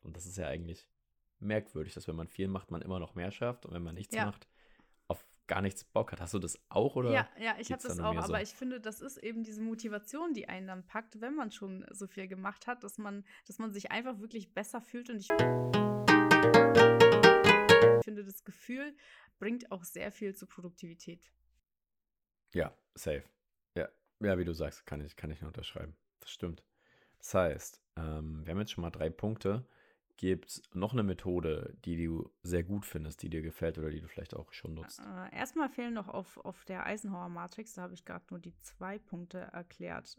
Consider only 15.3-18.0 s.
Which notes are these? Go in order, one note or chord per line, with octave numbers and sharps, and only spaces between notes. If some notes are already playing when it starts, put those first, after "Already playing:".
Already playing: E4 G#4
B2
G#3
G#3 D#4 G4
D#4 G4
A#2
A#3 C#4
A#2 G4 A#4
A#4 C#5
G#3
G4 A#4
G#3 G#4 B4
A#4 C#5
A#2